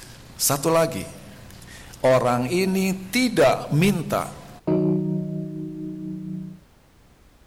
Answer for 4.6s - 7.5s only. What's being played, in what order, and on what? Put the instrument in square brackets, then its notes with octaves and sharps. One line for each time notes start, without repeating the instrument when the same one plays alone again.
[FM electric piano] D#3 F#3 D#4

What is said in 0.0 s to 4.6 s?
Satu lagi, orang ini tidak minta